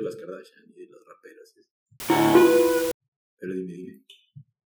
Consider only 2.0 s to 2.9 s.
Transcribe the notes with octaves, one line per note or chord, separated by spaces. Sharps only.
A2 D3 E4 F#5
F4 B4